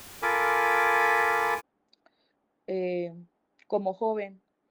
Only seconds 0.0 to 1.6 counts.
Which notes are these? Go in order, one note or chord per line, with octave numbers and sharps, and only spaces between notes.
F4 A4 A#4 G#5 B5 D6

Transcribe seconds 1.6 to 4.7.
eh, como joven,